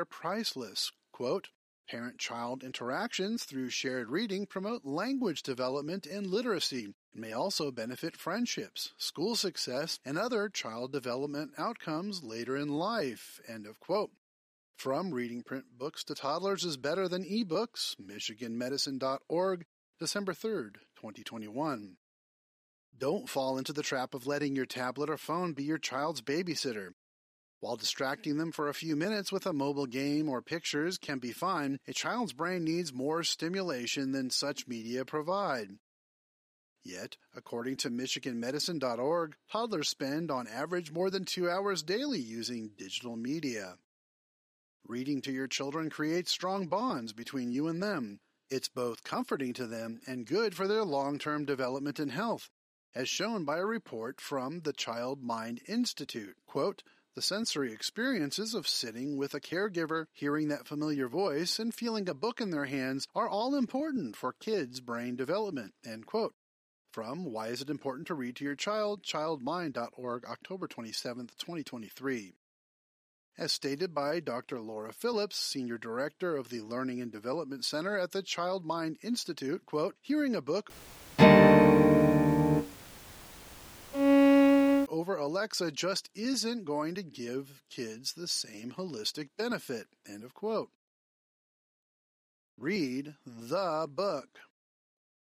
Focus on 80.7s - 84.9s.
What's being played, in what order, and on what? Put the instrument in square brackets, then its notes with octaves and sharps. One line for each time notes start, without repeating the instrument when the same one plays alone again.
[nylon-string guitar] D#2 D3 D#3 G3 A3 D#5
[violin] C#4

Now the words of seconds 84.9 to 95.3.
over Alexa just isn't going to give kids the same holistic benefit, end of quote. Read the book.